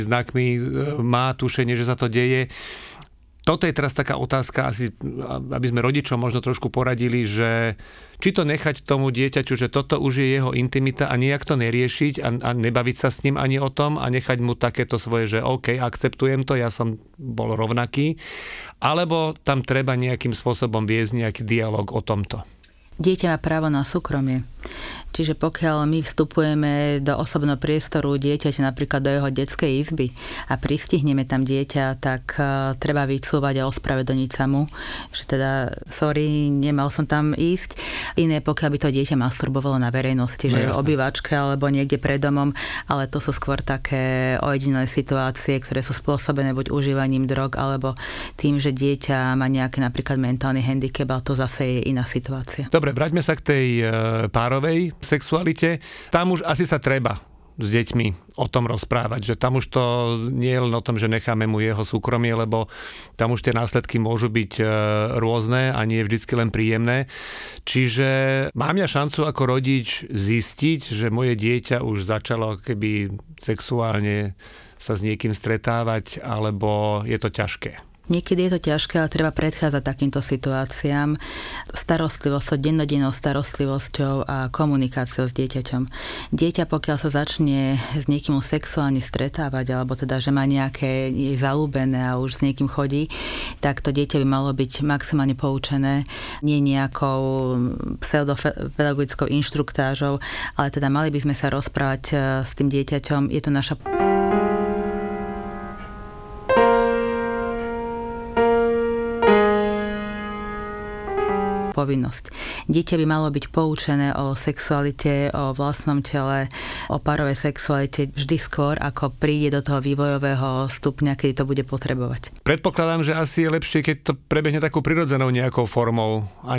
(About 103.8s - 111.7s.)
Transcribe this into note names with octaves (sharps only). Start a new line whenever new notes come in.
G4
F4
G3 G4
G#3 G#4
C5
A#3 A#4
A#3 A#4
A#4
G#3 G#4
G4
G#4
G3 G4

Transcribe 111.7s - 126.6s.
povinnosť. Dieťa by malo byť poučené o sexualite, o vlastnom vlastnom tele, o parovej sexualite vždy skôr, ako príde do toho vývojového stupňa, kedy to bude potrebovať. Predpokladám, že asi je lepšie, keď to prebehne takou prirodzenou nejakou formou a